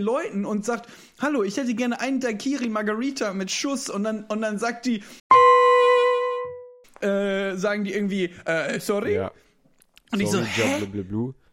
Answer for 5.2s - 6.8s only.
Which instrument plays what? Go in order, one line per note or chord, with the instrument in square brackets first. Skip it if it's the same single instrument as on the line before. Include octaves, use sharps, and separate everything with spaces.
[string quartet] B4 [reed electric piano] C6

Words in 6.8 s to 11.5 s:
äh, sagen die irgendwie, äh, sorry. Ja. Und ich so, Sorry, hä? blablabla.